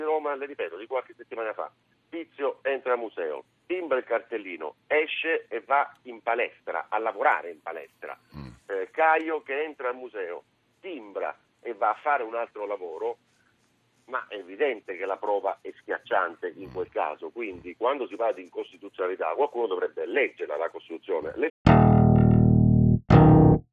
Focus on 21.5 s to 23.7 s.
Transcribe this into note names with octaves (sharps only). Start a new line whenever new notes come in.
D#1
D#1 B1 D#3